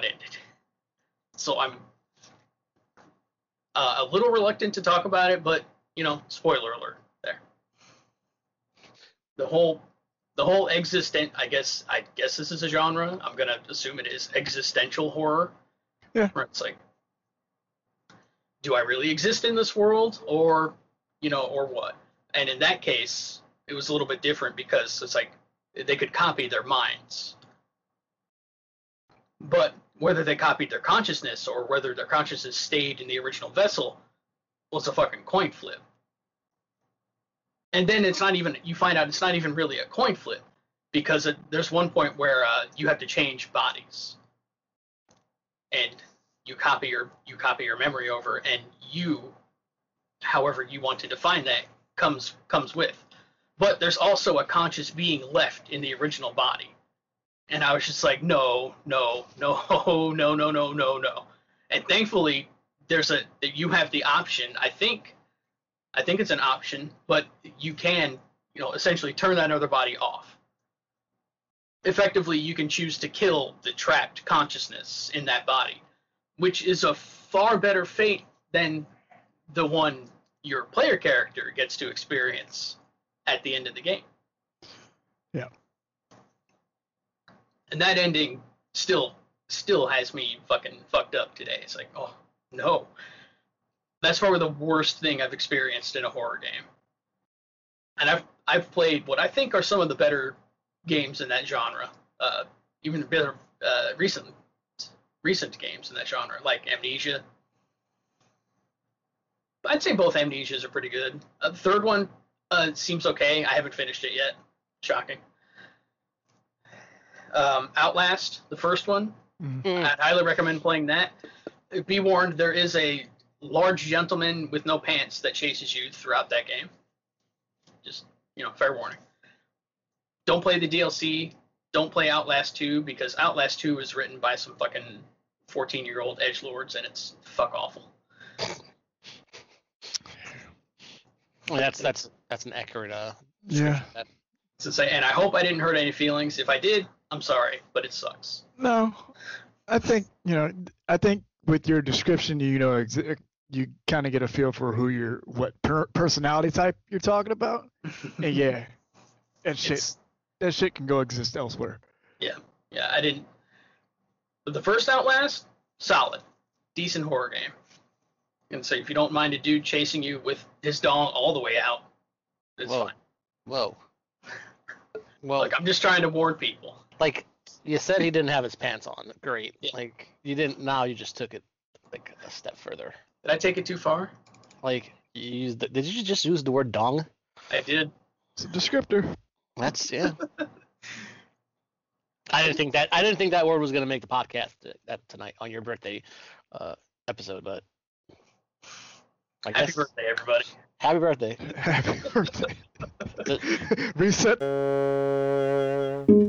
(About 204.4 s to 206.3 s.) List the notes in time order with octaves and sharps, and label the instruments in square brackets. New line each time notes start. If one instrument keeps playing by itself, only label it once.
[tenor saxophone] C#3
[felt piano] G#3